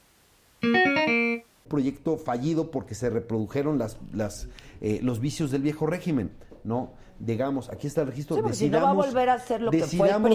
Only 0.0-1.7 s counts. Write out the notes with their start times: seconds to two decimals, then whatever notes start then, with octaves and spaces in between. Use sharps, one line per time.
0.63 A#3
0.74 F#4
0.85 C#4
0.96 D#4
1.07 A#3